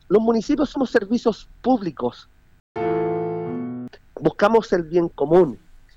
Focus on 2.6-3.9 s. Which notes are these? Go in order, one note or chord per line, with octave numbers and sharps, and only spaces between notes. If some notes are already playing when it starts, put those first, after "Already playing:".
A2 E3 F4 A4
B2